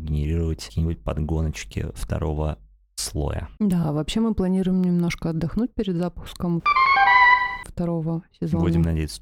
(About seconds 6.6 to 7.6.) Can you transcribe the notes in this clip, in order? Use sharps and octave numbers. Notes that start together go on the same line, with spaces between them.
D6
C6
C#6
G5
B5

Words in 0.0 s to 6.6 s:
генерировать какие-нибудь подгоночки второго слоя. Да, вообще мы планируем немножко отдохнуть перед запуском